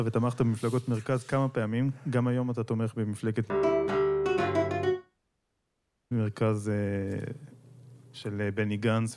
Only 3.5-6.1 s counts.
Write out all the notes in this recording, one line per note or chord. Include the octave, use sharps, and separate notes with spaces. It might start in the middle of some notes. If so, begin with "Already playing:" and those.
Already playing: D2 D3 G3
E4
D2 D3 G3
F#4
G2 D3 F#3 F4
E4
F4
F#4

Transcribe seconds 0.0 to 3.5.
ותמכת במפלגות מרכז כמה פעמים, גם היום אתה תומך במפלגת